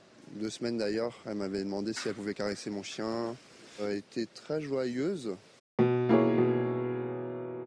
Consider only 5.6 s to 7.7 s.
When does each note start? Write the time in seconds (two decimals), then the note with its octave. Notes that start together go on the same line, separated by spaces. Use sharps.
5.79 B2
6.09 A#3 E4 G#4 C#5
6.38 B2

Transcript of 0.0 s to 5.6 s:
deux semaines d'ailleurs, elle m'avait demandé si elle pouvait caresser mon chien. Elle était très joyeuse,